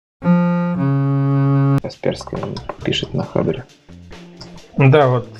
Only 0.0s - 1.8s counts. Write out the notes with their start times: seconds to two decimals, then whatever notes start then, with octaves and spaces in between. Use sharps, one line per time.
0.22 F3
0.78 C#3